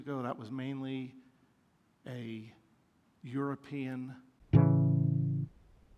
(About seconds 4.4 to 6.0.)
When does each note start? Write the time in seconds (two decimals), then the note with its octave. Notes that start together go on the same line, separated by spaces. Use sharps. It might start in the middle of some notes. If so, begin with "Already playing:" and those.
4.53 A2 C#3 E3